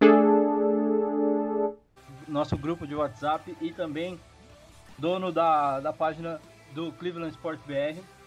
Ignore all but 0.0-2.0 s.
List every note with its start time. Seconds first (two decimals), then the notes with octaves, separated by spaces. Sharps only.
0.01 A3 D4 G#4 A4